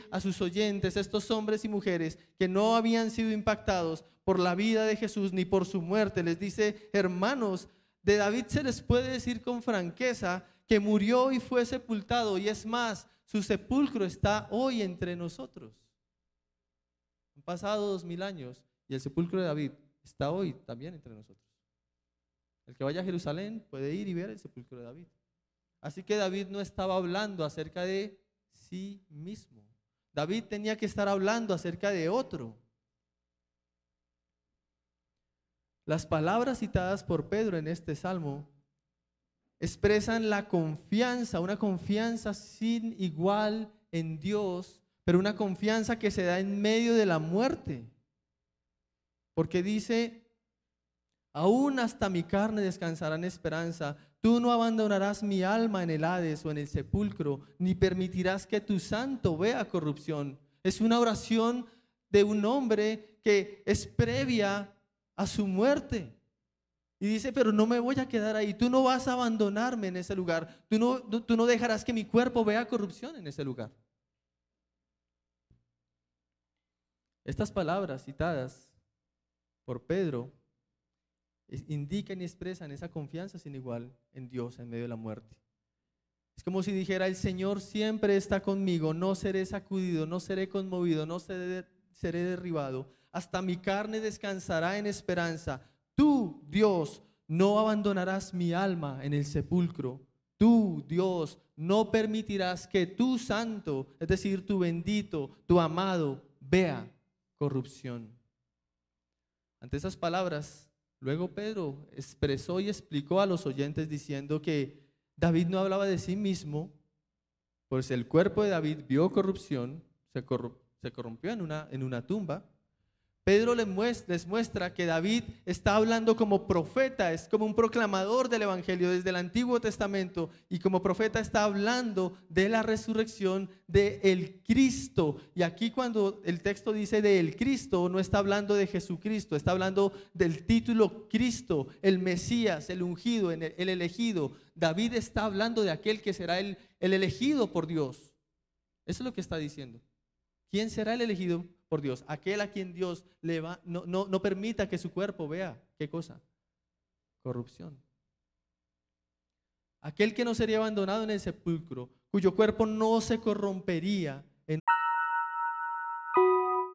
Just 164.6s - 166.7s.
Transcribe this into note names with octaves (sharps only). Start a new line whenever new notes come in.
A#5 E6 F#6
F#4 B5 D#6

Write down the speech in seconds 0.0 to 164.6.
a sus oyentes, estos hombres y mujeres que no habían sido impactados por la vida de Jesús ni por su muerte, les dice, hermanos, de David se les puede decir con franqueza que murió y fue sepultado, y es más, su sepulcro está hoy entre nosotros. Han pasado dos mil años y el sepulcro de David está hoy también entre nosotros. El que vaya a Jerusalén puede ir y ver el sepulcro de David. Así que David no estaba hablando acerca de sí mismo. David tenía que estar hablando acerca de otro. Las palabras citadas por Pedro en este salmo expresan la confianza, una confianza sin igual en Dios, pero una confianza que se da en medio de la muerte. Porque dice, aún hasta mi carne descansará en esperanza, tú no abandonarás mi alma en el Hades o en el sepulcro, ni permitirás que tu santo vea corrupción. Es una oración de un hombre que es previa a su muerte. Y dice, pero no me voy a quedar ahí, tú no vas a abandonarme en ese lugar, tú no, tú no dejarás que mi cuerpo vea corrupción en ese lugar. Estas palabras citadas por Pedro indican y expresan esa confianza sin igual en Dios en medio de la muerte. Es como si dijera, el Señor siempre está conmigo, no seré sacudido, no seré conmovido, no seré derribado, hasta mi carne descansará en esperanza. Tú, Dios, no abandonarás mi alma en el sepulcro. Tú, Dios, no permitirás que tu santo, es decir, tu bendito, tu amado, vea corrupción. Ante esas palabras, luego Pedro expresó y explicó a los oyentes diciendo que David no hablaba de sí mismo, pues el cuerpo de David vio corrupción, se, corrompió en una, en una tumba, Pedro les muestra, que David está hablando como profeta, es como un proclamador del Evangelio desde el Antiguo Testamento y como profeta está hablando de la resurrección de el Cristo. Y aquí cuando el texto dice de el Cristo, no está hablando de Jesucristo, está hablando del título Cristo, el Mesías, el ungido, el elegido. David está hablando de aquel que será el, el elegido por Dios. Eso es lo que está diciendo. ¿Quién será el elegido por Dios? Aquel a quien Dios le va, no, no, no permita que su cuerpo vea. ¿Qué cosa? Corrupción. Aquel que no sería abandonado en el sepulcro, cuyo cuerpo no se corrompería en